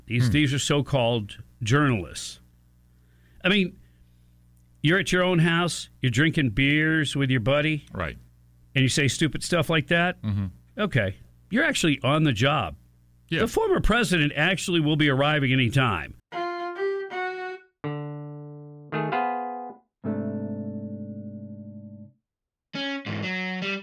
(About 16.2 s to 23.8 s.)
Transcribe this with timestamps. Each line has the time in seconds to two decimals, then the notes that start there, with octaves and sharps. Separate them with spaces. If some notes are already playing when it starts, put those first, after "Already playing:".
16.31 F4
16.75 G4
17.10 F#4
17.84 D3
18.92 D#3 A3 G#4
19.12 B3 G#4 B4 C5 F5
20.04 G#2 C3 A3 D4
22.75 C#4
23.06 G#2 E3
23.23 F#3
23.62 G3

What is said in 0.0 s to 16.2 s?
These, these are so called journalists. I mean, you're at your own house, you're drinking beers with your buddy, Right. and you say stupid stuff like that. Mm-hmm. Okay. You're actually on the job. Yeah. The former president actually will be arriving any time.